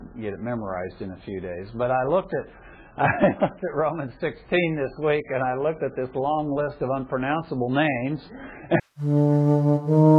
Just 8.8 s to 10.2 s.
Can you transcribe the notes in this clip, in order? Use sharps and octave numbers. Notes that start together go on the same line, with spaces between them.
D3
D#3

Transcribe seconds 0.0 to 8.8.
get it memorized in a few days. But I looked at I looked at Romans 16 this week and I looked at this long list of unpronounceable names